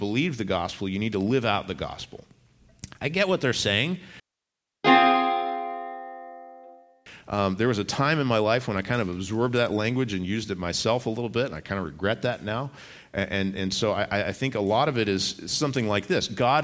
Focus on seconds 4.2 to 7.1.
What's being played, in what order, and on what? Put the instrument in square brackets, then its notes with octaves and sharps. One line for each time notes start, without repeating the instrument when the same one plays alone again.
[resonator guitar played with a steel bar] C4 F4 G#4